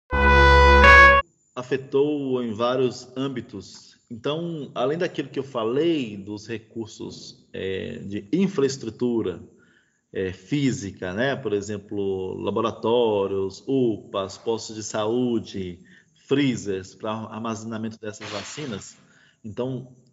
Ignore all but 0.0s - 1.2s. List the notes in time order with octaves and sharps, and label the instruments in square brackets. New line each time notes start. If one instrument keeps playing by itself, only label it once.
[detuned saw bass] C#2 [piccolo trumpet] B4
[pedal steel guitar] C#5